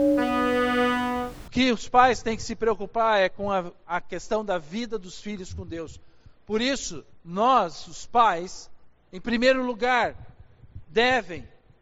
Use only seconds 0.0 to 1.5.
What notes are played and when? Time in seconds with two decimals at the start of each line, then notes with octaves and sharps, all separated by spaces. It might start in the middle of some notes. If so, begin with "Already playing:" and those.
Already playing: D4 C#5
0.19 B3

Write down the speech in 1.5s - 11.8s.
que os pais têm que se preocupar é com a, a questão da vida dos filhos com Deus. Por isso, nós, os pais, em primeiro lugar, devem